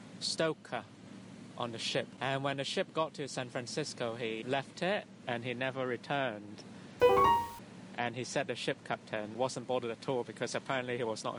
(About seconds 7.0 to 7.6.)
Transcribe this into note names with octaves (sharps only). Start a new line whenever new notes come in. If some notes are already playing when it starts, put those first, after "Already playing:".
B4
G4
C#6
A#5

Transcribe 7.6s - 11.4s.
And he said the ship captain wasn't bothered at all because apparently he was not